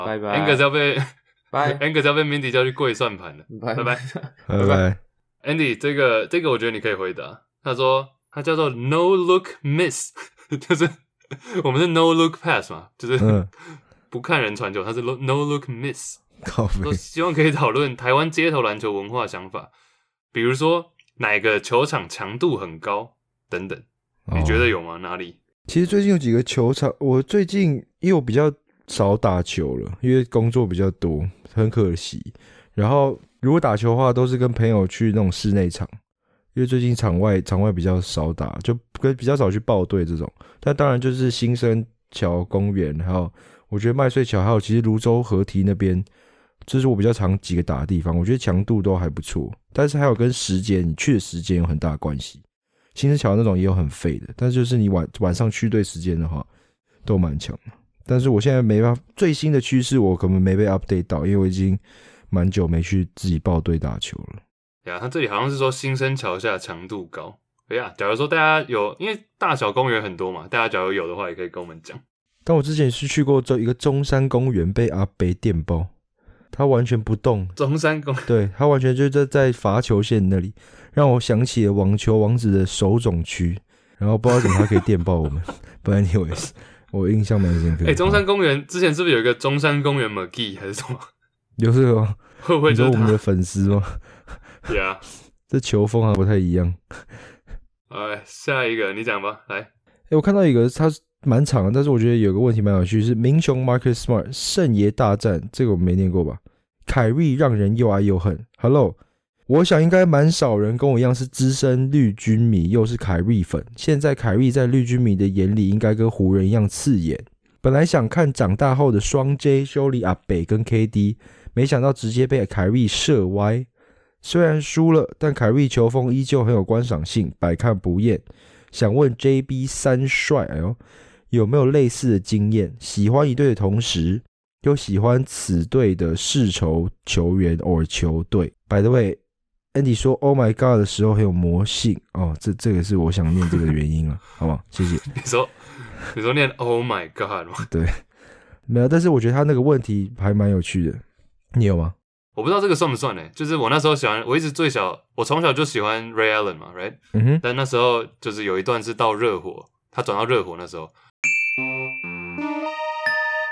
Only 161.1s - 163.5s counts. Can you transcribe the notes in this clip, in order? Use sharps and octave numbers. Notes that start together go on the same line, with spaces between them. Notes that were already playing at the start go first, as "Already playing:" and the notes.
C#7 D7 E7
C3
F2
D4 D#4
D#5 A#5
A6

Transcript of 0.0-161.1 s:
拜拜，Angus 要被 拜。Angus 要被 Mindy 叫去跪算盘了。拜拜。拜拜。拜。Andy，这个这个我觉得你可以回答。他说他叫做 No Look Miss，就是 我们是 No Look Pass 嘛，就是嗯。不看人传球，他是 No Look Miss。说希望可以讨论台湾街头篮球文化想法，比如说哪个球场强度很高等等，你觉得有吗？哪里？其实最近有几个球场，我最近因为我比较少打球了，因为工作比较多，很可惜。然后如果打球的话，都是跟朋友去那种室内场，因为最近场外场外比较少打，就跟比较少去报队这种。但当然就是新生桥公园，还有我觉得麦穗桥，还有其实泸州河堤那边，这是我比较常几个打的地方，我觉得强度都还不错。但是还有跟时间，你去的时间有很大的关系。新生桥那种也有很废的，但是就是你晚晚上去对时间的话，都蛮强的。但是我现在没办法，最新的趋势我可能没被 update 到，因为我已经 蛮久没去自己报队打球了。呀，他这里好像是说新生桥下强度高。哎呀，假如说大家有，因为大小公园很多嘛，大家假如有的话，也可以跟我们讲。但我之前是去过这一个中山公园，被阿北电爆，他完全不动，中山公对他完全就在在罚球线那里，让我想起了网球王子的手冢区，然后不知道怎么他可以电爆我们。不然 anyways，我印象蛮深刻的。哎、中山公园之前是不是有一个中山公园 McGee 还是什么？有这个吗？会不会你就是我们的粉丝吗？呀？这球风还不太一样。哎，下一个你讲吧，来。哎、我看到一个，他是蛮长，但是我觉得有个问题蛮有趣，是明雄 Marcus Smart 圣爷大战，这个我没念过吧？凯瑞让人又爱又恨。Hello，我想应该蛮少人跟我一样是资深绿军迷，又是凯瑞粉。现在凯瑞在绿军迷的眼里，应该跟湖人一样刺眼。本来想看长大后的双 J 修理阿北跟 KD，没想到直接被凯瑞射歪。虽然输了，但凯瑞球风依旧很有观赏性，百看不厌。想问 JB 三帅，哎呦，有没有类似的经验？喜欢一队的同时，又喜欢此队的世仇球员或球队。By the way，Andy 说 “Oh my God” 的时候很有魔性哦，这这个是我想念这个的原因了， 好不好？谢谢。你说，你说念 Oh my God 吗？没有，但是我觉得他那个问题还蛮有趣的，你有吗？我不知道这个算不算呢？就是我那时候喜欢，我一直最小，我从小就喜欢 Ray Allen 嘛，Right？嗯哼，但那时候就是有一段是到热火，他转到热火那时候，